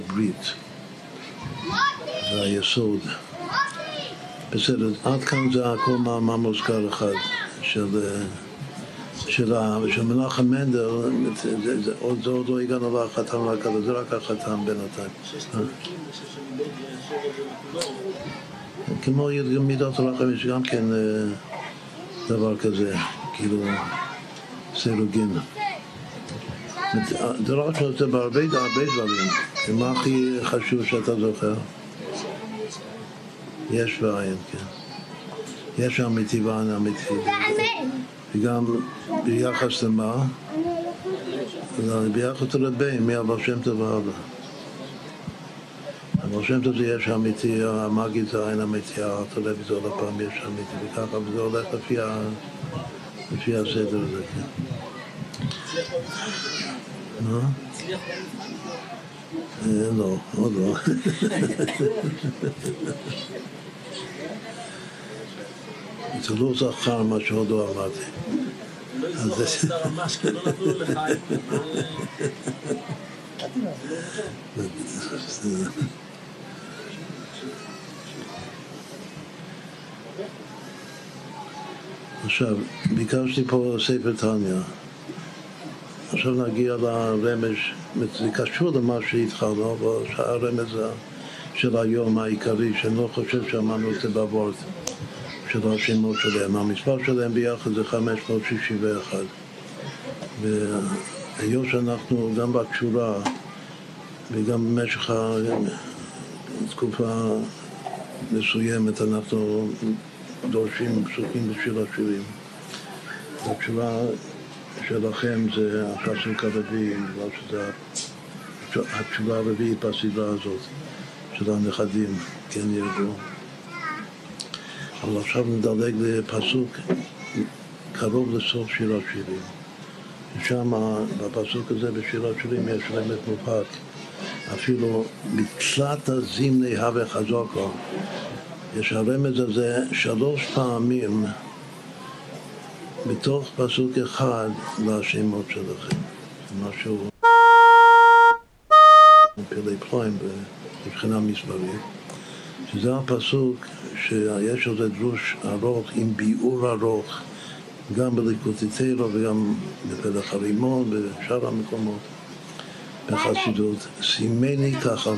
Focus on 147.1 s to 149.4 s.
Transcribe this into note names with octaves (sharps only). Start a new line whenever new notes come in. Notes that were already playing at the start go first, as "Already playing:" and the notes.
A#4
D#5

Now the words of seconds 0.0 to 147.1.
ברית. זה היסוד. בסדר, עד כאן זה הכל מאמר מוזכר אחד של... של, מנחם מנדל, זה, זה, עוד, לא הגענו לחתם להקלה, זה רק החתם בינתיים. כמו מידות הרחם יש גם כן דבר כזה, כאילו סירוגין. זה לא רק זה בהרבה דברים. מה הכי חשוב שאתה זוכר? יש ועין, כן. יש אמיתי ואין אמיתי. וגם ביחס למה? ביחס לבן, מהבר שם טוב והלאה. הבר שם טוב זה יש אמיתי, המאגי זה אין אמיתי, הרטלוי זה עוד הפעם יש אמיתי, וככה, וזה הולך לפי, הסדר הזה, כן. מה? לא, עוד לא. זה לא זכר מה שעוד לא אמרתי. לא עכשיו, ביקשתי פה ספר תניא. עכשיו נגיע לרמז, זה קשור למה שהתחלנו, אבל הרמז של היום העיקרי, שאני לא חושב שאמרנו את זה בעבורת. של השמות שלהם. המספר שלהם ביחד זה 561. והיות שאנחנו גם בתשורה וגם במשך תקופה מסוימת אנחנו דורשים פסוקים בשביל השירים. התשובה שלכם זה הפסוק הרביעי, בגלל שזו התשובה הרביעית בסדרה הזאת של הנכדים. כן ירדו. אבל עכשיו נדלג לפסוק קרוב לסוף שיר השירים. ושם בפסוק הזה בשיר השירים יש רמז מובהק. אפילו בתלת הזימני הווה חזוקו. יש הרמז הזה שלוש פעמים בתוך פסוק אחד לשמות שלכם. זה משהו